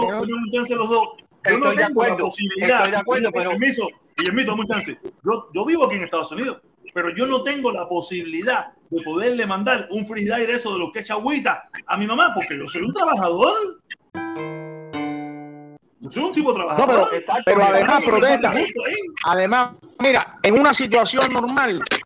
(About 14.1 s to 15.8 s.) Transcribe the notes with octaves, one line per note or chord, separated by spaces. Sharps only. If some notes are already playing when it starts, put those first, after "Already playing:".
E4 G5
D#3 C5
D3 D4 C5 F#5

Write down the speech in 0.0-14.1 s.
los que dos. Yo no tengo la posibilidad. estoy de acuerdo, pero- Permiso, Guillermito, dame un chance. Yo, yo vivo aquí en Estados Unidos, pero yo no tengo la posibilidad de poderle mandar un freestyle de eso de los que echa agüita a mi mamá, porque yo soy un trabajador.